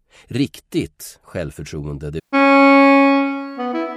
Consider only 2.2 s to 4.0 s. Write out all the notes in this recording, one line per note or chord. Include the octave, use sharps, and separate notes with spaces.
C#4
B3
E4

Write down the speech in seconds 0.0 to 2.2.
Riktigt självförtroende, det